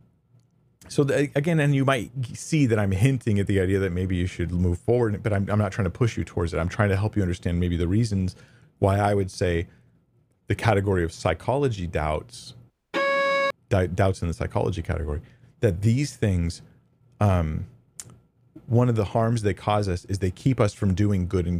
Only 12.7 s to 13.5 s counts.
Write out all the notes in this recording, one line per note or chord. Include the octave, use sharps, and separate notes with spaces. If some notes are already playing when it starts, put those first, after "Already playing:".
C#5